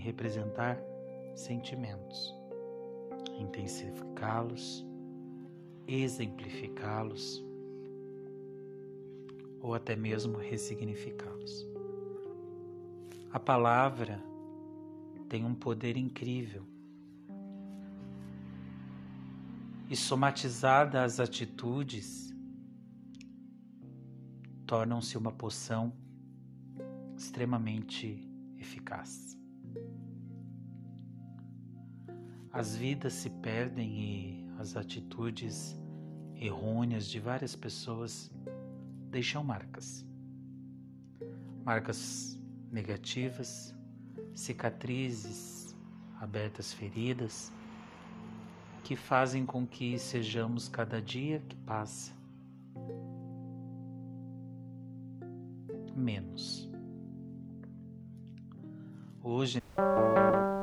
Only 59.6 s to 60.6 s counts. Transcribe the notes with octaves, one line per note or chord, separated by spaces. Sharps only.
G3 C#5
A2
G3
G3